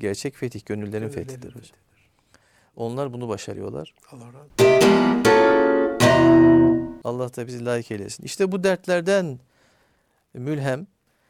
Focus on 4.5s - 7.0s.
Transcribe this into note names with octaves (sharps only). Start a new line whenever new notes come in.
C3 G4 D#5 E5
F3 G3 G#3 A#3 B3
A#3 C#4 F4 F#4 G#4 A4
E2 C3 F#4 D#5 A#5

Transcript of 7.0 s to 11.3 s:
Allah da bizi layık eylesin. İşte bu dertlerden mülhem